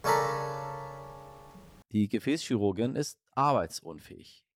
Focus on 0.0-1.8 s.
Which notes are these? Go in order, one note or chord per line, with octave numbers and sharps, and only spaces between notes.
C#3 C#4 D4 A4 A#4 B5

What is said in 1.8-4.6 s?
Die Gefäßchirurgin ist arbeitsunfähig.